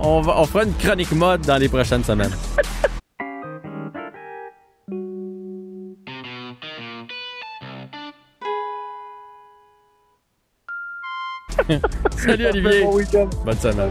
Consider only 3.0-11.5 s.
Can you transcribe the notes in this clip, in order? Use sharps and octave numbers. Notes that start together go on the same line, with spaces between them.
C#4 G4 F5 B5
D#3 C5 D#6
D#3 G3 G#3 C#4
D4 E4 F4 A4 A#4
G4 A#4 G#5
G3 F#4
C3
B2
D#3
A#2
B4
A5
C2
D4
G#4 B4
F6
C6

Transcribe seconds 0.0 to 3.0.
On, va, on fera une chronique mode dans les prochaines semaines.